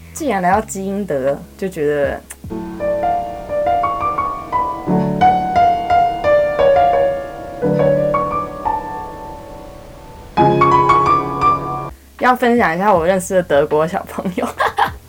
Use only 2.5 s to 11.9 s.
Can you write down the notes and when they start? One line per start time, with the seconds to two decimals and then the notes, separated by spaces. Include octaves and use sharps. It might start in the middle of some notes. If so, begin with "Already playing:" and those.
Already playing: A2 F#3 A3
2.80 D5
3.03 F5
3.49 D5
3.66 F5
3.83 C#6
4.01 D6
4.18 C#6
4.52 B5
4.87 D3 F#3 A3
5.21 F#5
5.56 F5
5.90 F5
6.24 D5
6.59 C#5
6.76 F5
6.93 C#5
7.62 D3 F#3 A3 B4
7.79 C#5
7.97 D5
8.14 C#6
8.31 D6
8.65 A5
10.37 C#3 F3 G#3 G#5
10.61 C#6
10.71 B5
10.89 C#6
11.06 D6
11.41 D6